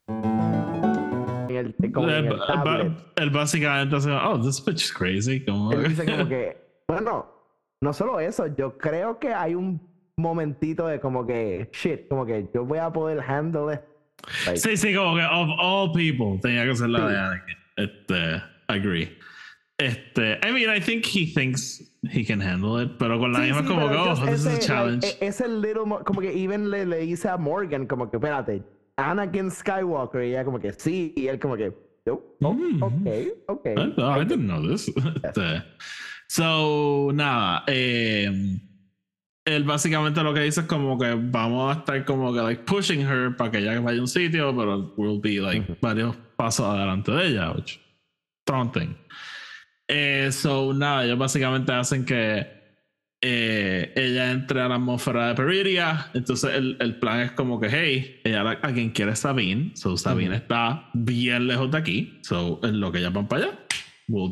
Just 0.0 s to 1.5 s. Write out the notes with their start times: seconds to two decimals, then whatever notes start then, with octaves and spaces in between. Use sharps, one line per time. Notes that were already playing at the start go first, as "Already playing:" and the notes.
0.08 A2
0.23 A2
0.38 E3
0.53 D4
0.67 E3
0.74 G#5
0.83 A3 F#4 F#5
0.97 D4
1.12 B2
1.27 B2